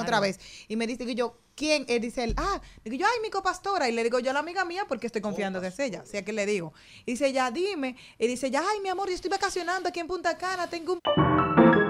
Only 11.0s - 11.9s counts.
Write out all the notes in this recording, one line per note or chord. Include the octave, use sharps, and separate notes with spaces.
D5 F#7
F1 D#2 C#6
E6
E3 F3 A3 A#3 C4 A#4
G#3 G#6